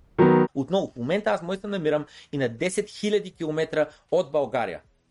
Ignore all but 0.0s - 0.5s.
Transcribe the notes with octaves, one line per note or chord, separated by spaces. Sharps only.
D#3 F#3 B3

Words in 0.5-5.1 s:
Отново, в момента аз може да намирам и на 10 000 км от България.